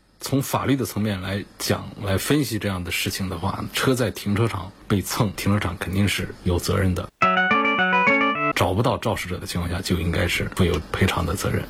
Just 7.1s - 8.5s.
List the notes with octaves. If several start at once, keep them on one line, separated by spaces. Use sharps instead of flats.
F#3 E5
F#5
A3 C#4 D5
D5
F#3 F#5
B4
A3 C#4 C#5
D5
D3 E5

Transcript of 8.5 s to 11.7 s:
找不到肇事者的情况下，就应该是负有赔偿的责任。